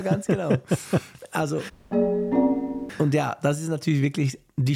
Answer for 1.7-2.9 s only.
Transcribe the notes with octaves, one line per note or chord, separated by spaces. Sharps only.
F#3 A#3 G#4 D5
C4 C#4 F4 A#4 D5 F#5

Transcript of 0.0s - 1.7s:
ganz genau. Also,